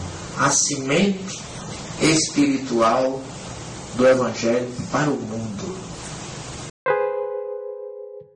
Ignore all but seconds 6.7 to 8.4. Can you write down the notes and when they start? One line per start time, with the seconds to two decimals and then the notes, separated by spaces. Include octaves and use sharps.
6.86 G#4 B4 C5